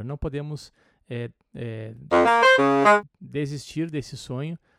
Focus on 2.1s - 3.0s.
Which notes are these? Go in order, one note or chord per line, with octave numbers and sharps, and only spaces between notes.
F2
A#3
C5
C#3
G#3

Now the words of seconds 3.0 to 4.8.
desistir desse sonho,